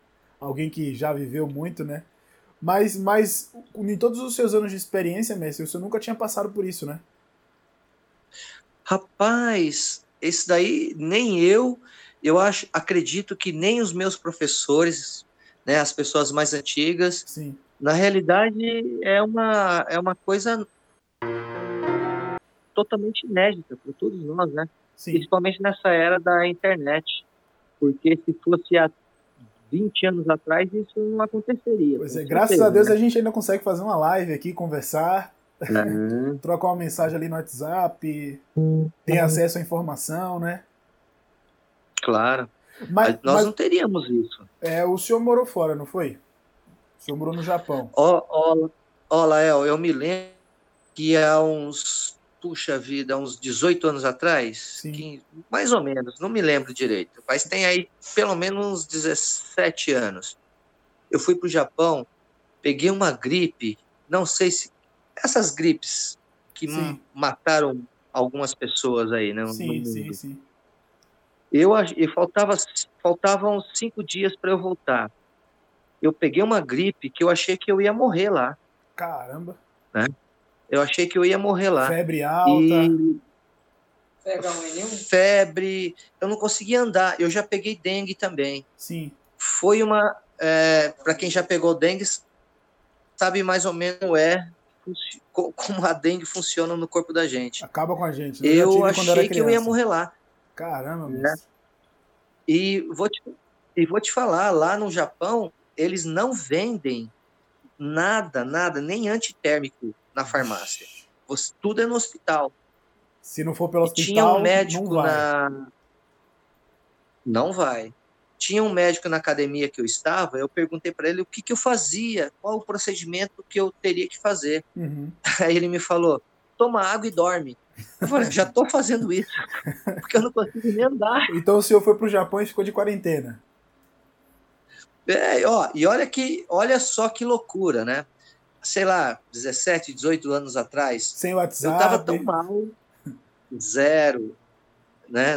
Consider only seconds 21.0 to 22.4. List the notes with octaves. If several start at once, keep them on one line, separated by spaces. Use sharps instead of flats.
A#2
F3
D#4
C3 F4
F#4
F4
F3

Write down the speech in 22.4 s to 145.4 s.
totalmente inédita para todos nós, né? Sim. Principalmente nessa era da internet. Porque se fosse há 20 anos atrás, isso não aconteceria. Pois é, certeza, graças a Deus né? a gente ainda consegue fazer uma live aqui, conversar, uhum. trocar uma mensagem ali no WhatsApp, uhum. ter acesso à informação, né? Claro. Mas, nós mas, não teríamos isso. É, o senhor morou fora, não foi? Morou no Japão. Ó, ó, ó, Lael, eu me lembro que há uns, puxa vida, uns 18 anos atrás, que, mais ou menos, não me lembro direito, mas tem aí pelo menos uns 17 anos. Eu fui para o Japão, peguei uma gripe, não sei se. Essas gripes que mataram algumas pessoas aí, né? Sim, sim, sim. Eu, e faltava, faltavam cinco dias para eu voltar eu peguei uma gripe que eu achei que eu ia morrer lá. Caramba. Né? Eu achei que eu ia morrer lá. Febre alta. E... Febre, eu não conseguia andar. Eu já peguei dengue também. Sim. Foi uma. É, Para quem já pegou dengue, sabe mais ou menos é como a dengue funciona no corpo da gente. Acaba com a gente. Eu, eu achei que eu ia morrer lá. Caramba, né? E vou te, e vou te falar, lá no Japão, eles não vendem nada, nada, nem antitérmico na farmácia. Você, tudo é no hospital. Se não for pelo hospital, tinha um médico não vai. na não vai. Tinha um médico na academia que eu estava, eu perguntei para ele o que, que eu fazia, qual o procedimento que eu teria que fazer. Uhum. Aí ele me falou: toma água e dorme. Eu falei, já estou fazendo isso, porque eu não consigo nem andar. Então o senhor foi para o Japão e ficou de quarentena? É, ó, e olha que, olha só que loucura, né? Sei lá, 17, 18 anos atrás. Sem WhatsApp. Eu tava tão mal. Zero, né?